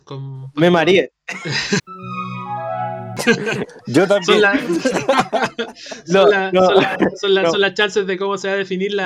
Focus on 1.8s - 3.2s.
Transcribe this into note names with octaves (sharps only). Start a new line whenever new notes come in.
F#3 E6
D#6
B2
C#6
F#3 D#6
F#3 B5
G#5
B2
E5
F#3 F#5
F#3 E5
A#2